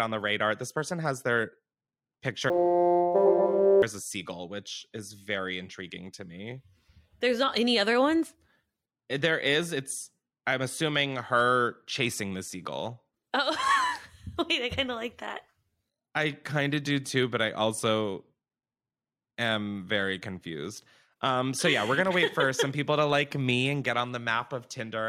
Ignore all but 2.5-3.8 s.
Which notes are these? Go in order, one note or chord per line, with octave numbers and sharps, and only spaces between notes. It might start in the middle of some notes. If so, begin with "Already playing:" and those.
Already playing: F3
G3
F3
G3